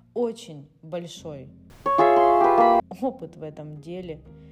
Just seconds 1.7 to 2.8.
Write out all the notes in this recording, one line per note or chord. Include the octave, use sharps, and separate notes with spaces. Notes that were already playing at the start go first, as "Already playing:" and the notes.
C#5
F4 G#4 C#5 E5
C6
G4 B4
A#3 B5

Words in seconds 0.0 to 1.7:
очень большой